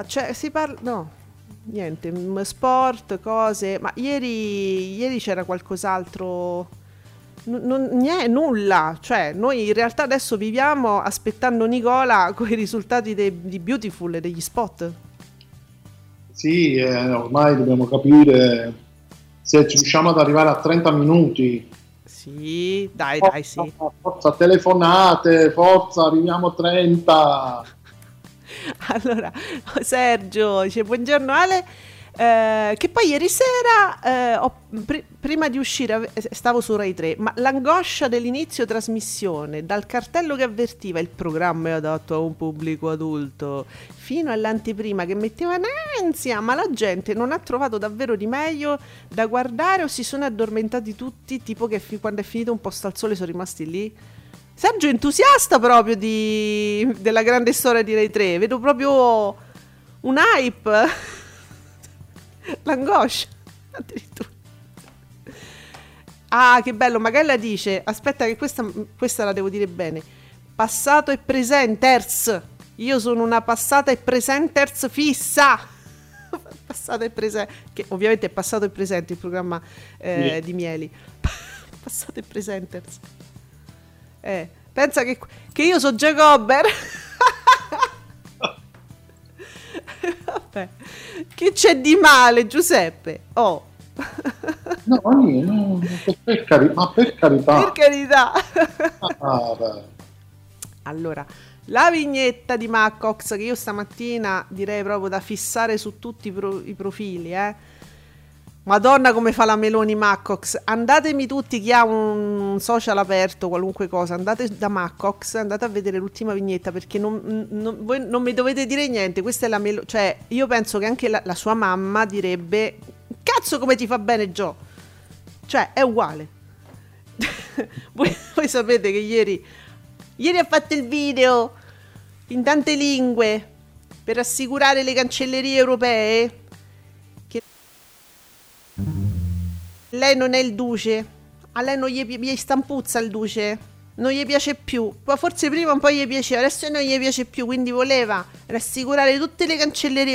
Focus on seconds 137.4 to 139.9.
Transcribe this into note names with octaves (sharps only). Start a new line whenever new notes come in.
G2
D#3
G2
G#2
F2